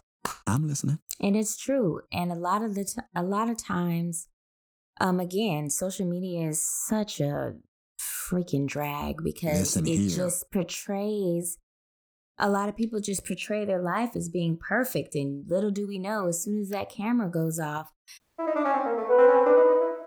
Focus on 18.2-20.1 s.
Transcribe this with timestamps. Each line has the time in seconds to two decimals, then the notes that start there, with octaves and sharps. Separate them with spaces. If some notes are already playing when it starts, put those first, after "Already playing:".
18.39 E4
18.47 D#4
18.56 D4
18.65 C#4
18.74 C4
18.86 A#3
18.98 A3
19.09 B3 B4
19.18 C4
19.28 C#4
19.36 C4
19.46 D4 B4
19.57 D#4
19.68 D#4
19.81 E4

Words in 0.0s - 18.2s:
I'm listening. And it's true. And a lot of the t- a lot of times, um, again, social media is such a freaking drag because Listen it here. just portrays. A lot of people just portray their life as being perfect, and little do we know, as soon as that camera goes off,